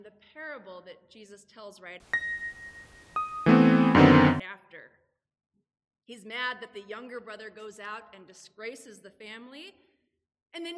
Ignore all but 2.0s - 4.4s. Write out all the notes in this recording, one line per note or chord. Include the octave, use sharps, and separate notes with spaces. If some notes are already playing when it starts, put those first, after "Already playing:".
A#6
D#6
E3 A3 B3 C4
F#2 D3 D#3 B3 C4